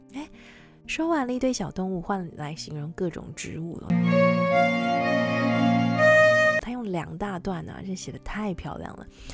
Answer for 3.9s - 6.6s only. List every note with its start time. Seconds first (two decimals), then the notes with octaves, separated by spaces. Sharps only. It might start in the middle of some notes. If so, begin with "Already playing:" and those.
Already playing: A#2 F3 A#3
4.06 C#5
4.54 A#2 F3 A#3 C#4 F5
5.02 D#5
5.49 F5
5.97 D#5